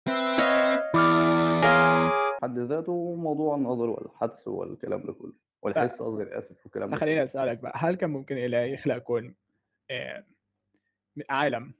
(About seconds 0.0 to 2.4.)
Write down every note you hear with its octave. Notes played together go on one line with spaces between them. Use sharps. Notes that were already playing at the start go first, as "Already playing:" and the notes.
C4 B4 E5
C#5 D#5 F5
E2 E4 D5 D6 F6
G#4 A#4 C#5 F5 G#5 C6 D6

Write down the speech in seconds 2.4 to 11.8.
حد ذاته وموضوع النظر والحدس والكلام ده كله. والحس قصدي اسف والكلام ده فخليني أسألك بقى هل كان ممكن اله يخلق كون آه، عالم